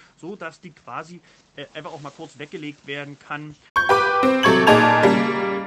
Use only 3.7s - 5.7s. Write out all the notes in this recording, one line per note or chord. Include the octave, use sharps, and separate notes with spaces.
C#6 G6
G4 B4 D6
C4
C3 F#3 A4 C#6 G#6 F#7
A#2 D#4 G#4 A5 G#6 F7
C#3 G3 A#3